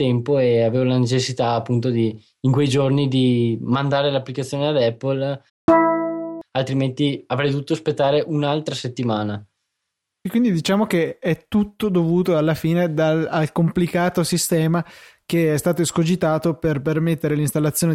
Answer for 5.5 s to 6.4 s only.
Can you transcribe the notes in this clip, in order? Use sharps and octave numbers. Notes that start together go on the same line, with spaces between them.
E4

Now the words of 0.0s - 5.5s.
tempo e avevo la necessità appunto di in quei giorni di mandare l'applicazione ad Apple,